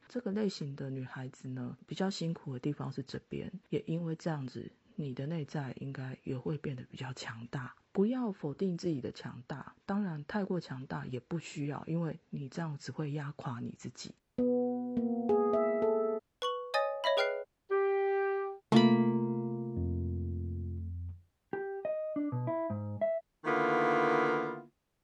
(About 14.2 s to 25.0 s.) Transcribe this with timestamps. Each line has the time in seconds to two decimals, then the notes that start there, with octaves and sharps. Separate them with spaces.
14.38 B3
14.97 A#3
15.29 G#4
15.53 E5
15.82 A4
16.42 B4 C#6 F#7
16.74 C#5 D#5 G#5 D#6 A6
17.04 C#5 D#5 E5 B5
17.17 G#4 B4 G5 F6 F#6 C7
17.71 G4
18.72 C3 A3 A#3 F4 B5
19.77 F2
21.53 G4
21.85 D#5
22.16 D4
22.32 B2
22.47 E4
22.70 G#2
23.01 E5
23.45 D3 D#3 A#3 B3 E4 F4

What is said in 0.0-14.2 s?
这个类型的女孩子呢，比较辛苦的地方是这边，也因为这样子，你的内在应该也会变得比较强大。不要否定自己的强大，当然太过强大也不需要，因为你这样只会压垮你自己。